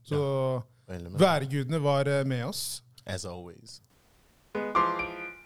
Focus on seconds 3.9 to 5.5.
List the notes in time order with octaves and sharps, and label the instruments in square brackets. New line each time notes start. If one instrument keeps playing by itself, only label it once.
[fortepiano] G#3 B3
[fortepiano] E3 F3 G#3 [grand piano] C6 D6
[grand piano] D7